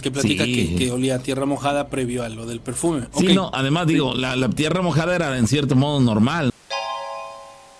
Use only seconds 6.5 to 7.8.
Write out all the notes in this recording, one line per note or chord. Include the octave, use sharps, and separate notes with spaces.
C#5 E5 G5 G#5 A#5 C6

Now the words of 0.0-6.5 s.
que platica que, olía a tierra mojada previo a lo del perfume. Sí, no, además digo, la, tierra mojada era en cierto modo normal,